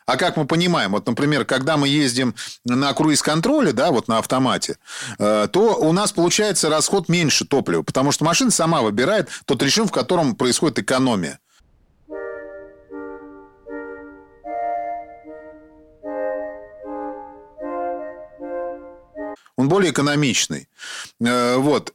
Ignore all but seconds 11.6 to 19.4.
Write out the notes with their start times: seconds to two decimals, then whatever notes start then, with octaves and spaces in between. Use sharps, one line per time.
12.09 D#4 G4 A#4 D5
12.88 D4 G4 A#4
13.66 D4 G4 A#4 D5
14.44 D#4 A#4 D5 F5
15.23 D#4 A#4
16.02 D4 G#4 C5 D#5
16.80 D4 G#4 C5
17.58 D4 F4 C5 D#5
17.98 D#5
18.38 D4 F4 C5
19.15 D4 G#4 C5 D#5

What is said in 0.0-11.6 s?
А как мы понимаем, вот, например, когда мы ездим на круиз-контроле, да, вот на автомате, э, то у нас получается расход меньше топлива, потому что машина сама выбирает тот режим, в котором происходит экономия